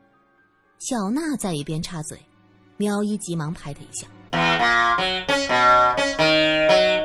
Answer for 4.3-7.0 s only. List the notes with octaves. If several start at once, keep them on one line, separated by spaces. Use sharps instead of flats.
E2
A#2
F#3
C#4
B2
C#4
D#3
F#3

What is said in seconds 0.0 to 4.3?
小娜在一边插嘴，苗一急忙拍他一下